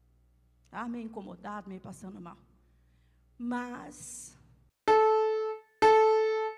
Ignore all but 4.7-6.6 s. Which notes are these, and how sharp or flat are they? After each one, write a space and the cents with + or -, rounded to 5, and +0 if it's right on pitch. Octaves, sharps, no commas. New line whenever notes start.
A4 -15
A4 -10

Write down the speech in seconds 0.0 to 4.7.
Estava meio incomodado, meio passando mal. Mas